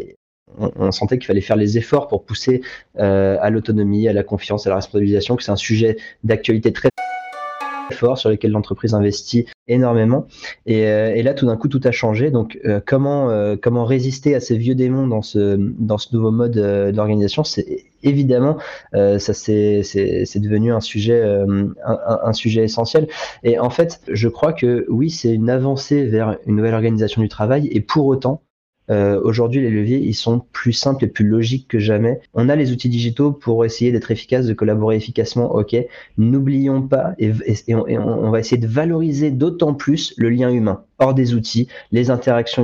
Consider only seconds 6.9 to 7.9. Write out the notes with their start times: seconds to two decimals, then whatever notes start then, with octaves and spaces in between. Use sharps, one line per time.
6.98 F#5
7.33 D5
7.61 C#4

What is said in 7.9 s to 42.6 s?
fort sur lequel l'entreprise investit énormément. Et, euh, là, tout d'un coup, tout a changé. Donc, euh, comment comment résister à ces vieux démons dans ce nouveau mode d'organisation C'est évidemment, ça c'est c'est devenu un sujet un, un, sujet essentiel. Et en fait, je crois que oui, c'est une avancée vers une nouvelle organisation du travail. Et pour autant, euh, Aujourd'hui, les leviers, ils sont plus simples et plus logiques que jamais. On a les outils digitaux pour essayer d'être efficace, de collaborer efficacement. Ok, n'oublions pas et, on, va essayer de valoriser d'autant plus le lien humain hors des outils, les interactions